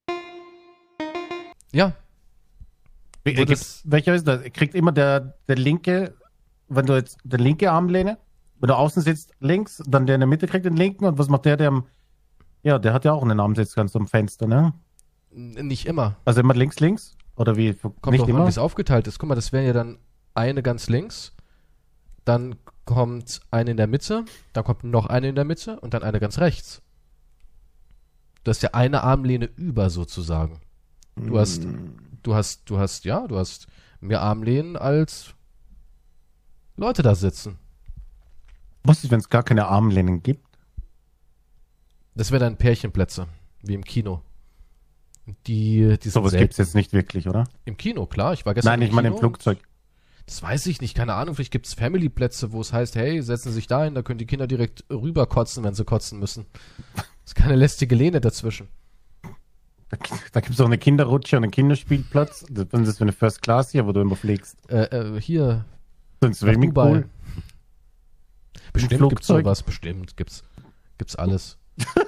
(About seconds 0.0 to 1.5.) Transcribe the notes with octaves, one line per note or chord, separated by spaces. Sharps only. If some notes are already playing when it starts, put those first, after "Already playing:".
F4
D#4
F4
F4